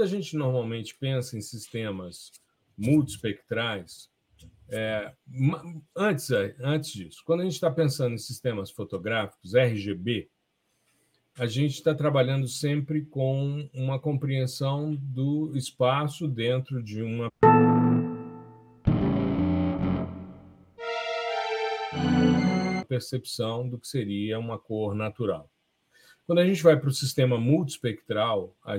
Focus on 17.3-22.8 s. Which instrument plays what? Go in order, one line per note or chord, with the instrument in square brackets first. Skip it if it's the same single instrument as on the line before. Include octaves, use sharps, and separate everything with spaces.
[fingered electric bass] A#2 E3 B3 [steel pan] A4
[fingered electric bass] F#2 A#2 D3 D#3
A1 C#3 G3
F2 D4
F1 F#2
[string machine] A#4 E5 F5
A4 G5
F2 D3 B3 F#6
F#3 C7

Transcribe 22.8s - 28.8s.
percepção do que seria uma cor natural. Quando a gente vai para o sistema multispectral, a